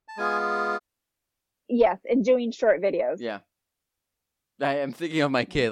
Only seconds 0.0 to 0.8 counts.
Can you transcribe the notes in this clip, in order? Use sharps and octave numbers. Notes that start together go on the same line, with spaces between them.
A5
G#3 B3 F4 G#4 G#5